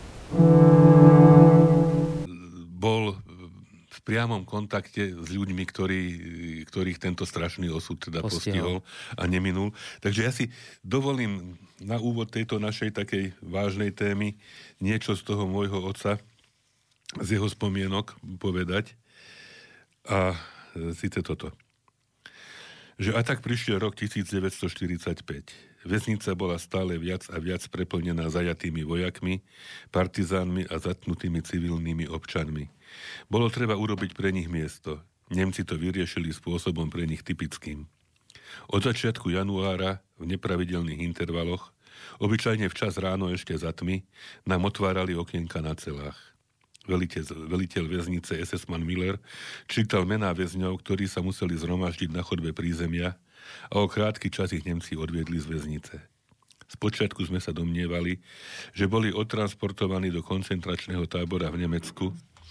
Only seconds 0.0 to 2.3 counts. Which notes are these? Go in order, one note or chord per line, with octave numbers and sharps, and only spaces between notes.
D3 E3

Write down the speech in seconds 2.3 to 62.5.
bol v priamom kontakte s ľuďmi, ktorí, ktorých tento strašný osud teda postihol. postihol a neminul. Takže ja si dovolím na úvod tejto našej takej vážnej témy niečo z toho môjho otca, z jeho spomienok povedať. A síce toto že a tak prišiel rok 1945. Vesnica bola stále viac a viac preplnená zajatými vojakmi, partizánmi a zatnutými civilnými občanmi. Bolo treba urobiť pre nich miesto. Nemci to vyriešili spôsobom pre nich typickým. Od začiatku januára v nepravidelných intervaloch, obyčajne včas ráno ešte za tmy, nám otvárali okienka na celách veliteľ, veliteľ väznice SS-man Miller, čítal mená väzňov, ktorí sa museli zhromaždiť na chodbe prízemia a o krátky čas ich Nemci odviedli z väznice. Spočiatku sme sa domnievali, že boli odtransportovaní do koncentračného tábora v Nemecku,